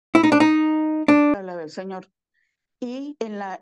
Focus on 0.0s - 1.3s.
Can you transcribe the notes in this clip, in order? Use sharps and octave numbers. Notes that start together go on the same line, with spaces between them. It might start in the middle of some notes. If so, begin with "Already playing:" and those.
E4
D#4
D4
D#4
D4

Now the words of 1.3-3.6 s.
alabé al Señor. Y en la,